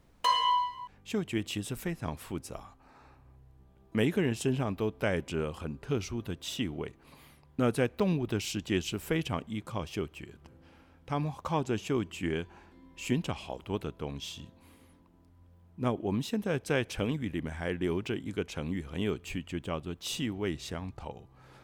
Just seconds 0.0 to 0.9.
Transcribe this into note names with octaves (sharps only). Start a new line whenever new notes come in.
B5 C6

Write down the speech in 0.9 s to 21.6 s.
嗅觉其实非常复杂，每一个人身上都带着很特殊的气味。那在动物的世界是非常依靠嗅觉的，他们靠着嗅觉寻找好多的东西。那我们现在在成语里面还留着一个成语，很有趣，就叫做“气味相投”。